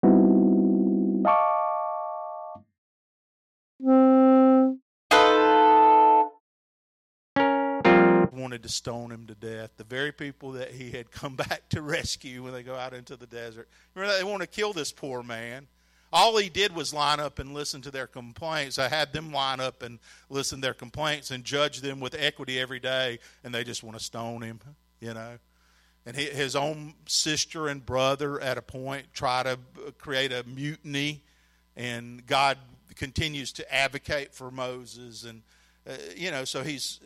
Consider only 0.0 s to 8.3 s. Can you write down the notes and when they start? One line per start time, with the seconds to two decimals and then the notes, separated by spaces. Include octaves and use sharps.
0.03 G3 B3 C4 D#4 E4 F#4
1.25 D#5 F5 A5 C#6 D6
3.82 C4
5.11 D#4 F4 A4 B4
7.36 C#4 A#4
7.85 F3 G3 A#3 C4 F4 A#4